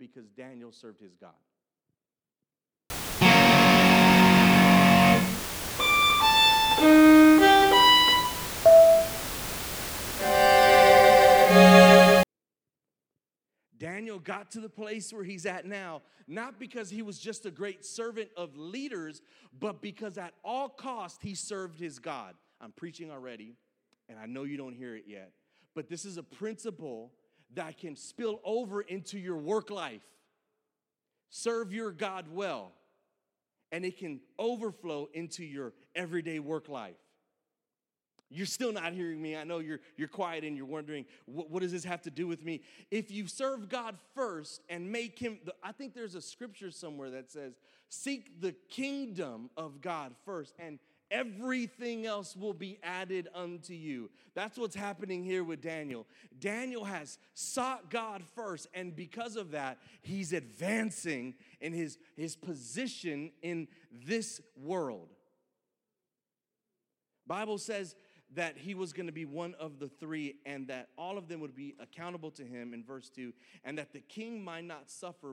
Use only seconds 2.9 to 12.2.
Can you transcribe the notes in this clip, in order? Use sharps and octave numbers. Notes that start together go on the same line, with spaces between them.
F#3 A#3
D6
A5
D#4
G4
B5
E5
G4 C5 D5 F#5 G5
F#3 G#4 C#5 D#5 F5 G#5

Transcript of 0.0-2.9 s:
because Daniel served his God.